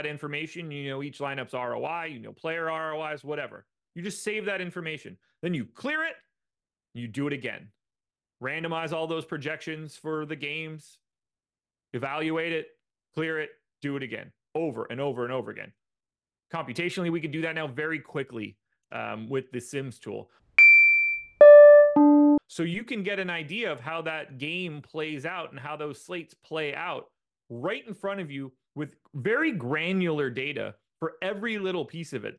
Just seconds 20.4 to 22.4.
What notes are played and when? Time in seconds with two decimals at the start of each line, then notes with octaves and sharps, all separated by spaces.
20.58 D7
21.41 D5
21.96 D4